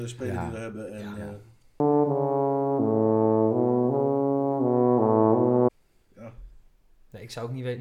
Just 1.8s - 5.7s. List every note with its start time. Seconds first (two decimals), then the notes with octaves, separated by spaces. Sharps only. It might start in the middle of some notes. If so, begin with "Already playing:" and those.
Already playing: D3
2.07 C#3
2.79 A2
3.53 B2
3.90 C#3
4.62 B2
4.99 A2
5.35 B2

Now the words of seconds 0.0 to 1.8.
speler Ja. die we hebben. En, Ja. ja.